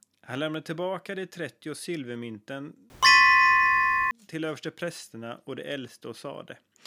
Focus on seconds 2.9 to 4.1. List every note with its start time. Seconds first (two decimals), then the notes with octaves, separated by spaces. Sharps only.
3.03 C6 C#6 A6 B6 D#7